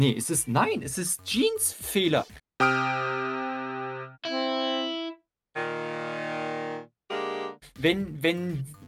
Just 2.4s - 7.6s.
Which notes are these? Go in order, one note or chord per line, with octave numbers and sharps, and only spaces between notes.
C3 G5 D#6 F6 D7
C4 E4
A#2 D#3
D3 G#3 A#3 G4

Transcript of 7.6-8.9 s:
Wenn, wenn,